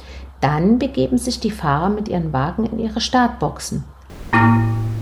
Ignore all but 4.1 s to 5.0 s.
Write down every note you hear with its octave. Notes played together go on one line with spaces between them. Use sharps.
A2 A#3 E4 D6 F6